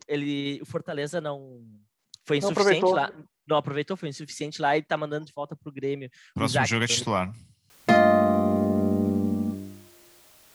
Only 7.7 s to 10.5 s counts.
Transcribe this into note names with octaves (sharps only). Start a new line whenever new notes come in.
G2 A3 A#3 F4 G4 D#5